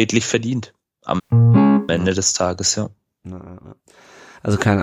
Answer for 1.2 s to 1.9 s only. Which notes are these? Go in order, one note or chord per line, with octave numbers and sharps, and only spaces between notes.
A#2
G#3 C#4 G#4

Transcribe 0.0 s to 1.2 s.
redlich verdient am